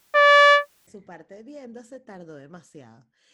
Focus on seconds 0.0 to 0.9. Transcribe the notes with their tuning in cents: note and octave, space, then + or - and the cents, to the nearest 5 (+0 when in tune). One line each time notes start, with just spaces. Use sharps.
D5 -30